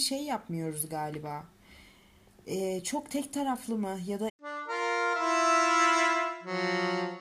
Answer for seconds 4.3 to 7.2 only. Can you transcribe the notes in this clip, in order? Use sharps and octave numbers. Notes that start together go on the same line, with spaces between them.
D4
F4 A#4
E4 F4 E5
F3 F#3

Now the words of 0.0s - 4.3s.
şey yapmıyoruz galiba. Ee, çok tek taraflı mı ya da